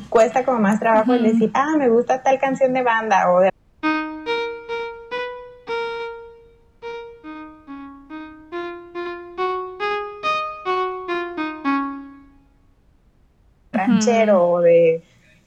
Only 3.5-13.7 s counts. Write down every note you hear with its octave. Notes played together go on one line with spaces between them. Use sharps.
D#4
A#4
A#4
B4
A#4
A#4
D#4
C#4
D#4
F4
F4
F#4
G#4
D#5
F#4
F4
D#4
C#4